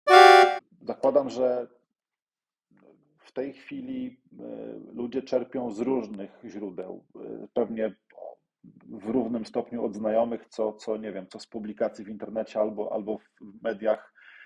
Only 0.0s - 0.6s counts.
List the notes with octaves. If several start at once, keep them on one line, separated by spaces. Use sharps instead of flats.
F#4 G4 D5 F5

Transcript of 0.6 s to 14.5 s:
zakładam, że w tej chwili ludzie czerpią z różnych źródeł. Pewnie w równym stopniu od znajomych, co, co nie wiem, co z publikacji w internecie albo, albo w mediach